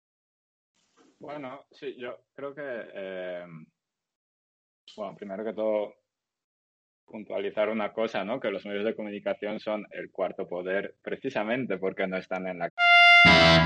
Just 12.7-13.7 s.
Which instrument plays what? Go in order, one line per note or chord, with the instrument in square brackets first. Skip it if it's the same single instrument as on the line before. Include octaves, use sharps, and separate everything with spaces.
[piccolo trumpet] F5
[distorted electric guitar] E2 E4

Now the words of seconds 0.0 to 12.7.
Bueno, sí, yo creo que, eh, bueno, primero que todo, puntualizar una cosa, ¿no? Que los medios de comunicación son el cuarto poder precisamente porque no están en la